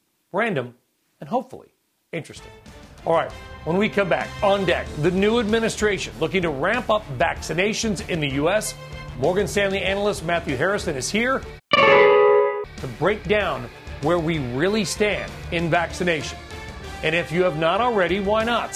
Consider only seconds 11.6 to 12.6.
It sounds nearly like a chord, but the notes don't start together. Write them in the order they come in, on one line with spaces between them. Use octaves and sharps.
D5 C#5 A4 G#4 B4